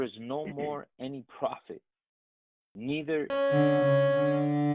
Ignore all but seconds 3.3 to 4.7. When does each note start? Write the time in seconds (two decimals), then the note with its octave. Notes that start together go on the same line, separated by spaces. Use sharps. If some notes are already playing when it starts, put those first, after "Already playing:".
Already playing: C#4
3.51 D3
3.82 C#3
4.13 D3